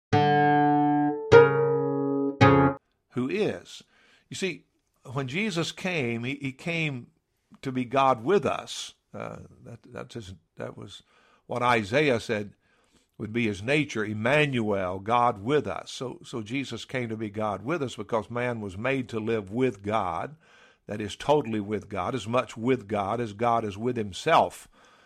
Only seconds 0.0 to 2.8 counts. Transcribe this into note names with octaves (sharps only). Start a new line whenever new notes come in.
D3
C#3 A#4
F2 C#3 C#4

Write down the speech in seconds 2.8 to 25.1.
who is. You see, when Jesus came, he, he came to be God with us. Uh, that, that's his, that was what Isaiah said would be his nature, Emmanuel, God with us. So, so Jesus came to be God with us because man was made to live with God, that is totally with God, as much with God as God is with himself,